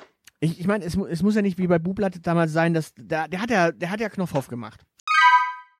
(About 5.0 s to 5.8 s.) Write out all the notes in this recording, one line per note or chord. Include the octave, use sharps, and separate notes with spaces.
B5 D#6 G6 B6 C#7